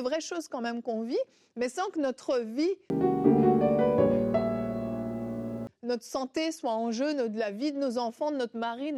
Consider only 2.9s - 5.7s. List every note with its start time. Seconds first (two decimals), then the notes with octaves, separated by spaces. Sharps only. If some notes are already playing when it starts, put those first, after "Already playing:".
Already playing: C#2 C#3 E3 A#3 G4 A#4
3.01 F#4
3.24 D2 D3 G3 A#3 G4
3.43 F#4
3.61 D5
3.79 B4
3.98 A#1 A#2 G3 C#5
4.34 E5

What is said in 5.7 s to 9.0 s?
notre santé soit en jeu, notre, la vie de nos enfants, de notre mari, de